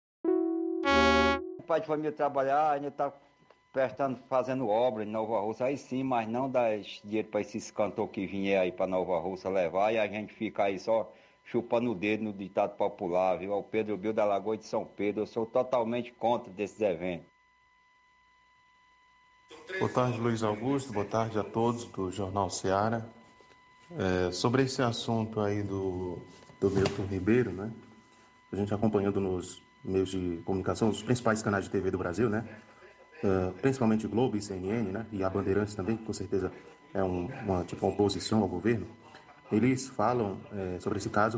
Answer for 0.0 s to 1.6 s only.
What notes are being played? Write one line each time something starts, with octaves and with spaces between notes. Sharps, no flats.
E4 F#4
D#2 C#4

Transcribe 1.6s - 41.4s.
pai de família trabalhar, ainda está prestando, fazendo obra em Nova Russa, aí sim, mas não dá dinheiro para esses cantores que vier aí para Nova Russa levar e a gente fica aí só chupando o dedo no ditado popular, viu? O Pedro Bill da Lagoa de São Pedro, eu sou totalmente contra desses eventos. Boa tarde, Luiz Augusto. Boa tarde a todos do Jornal Seara. É, sobre esse assunto aí do, do Milton Ribeiro, né? A gente acompanhando nos meios de comunicação, os principais canais de TV do Brasil, né? É, principalmente Globo e CNN, né? E a Bandeirantes também, que com certeza é um, uma tipo uma oposição ao governo. Eles falam é, sobre esse caso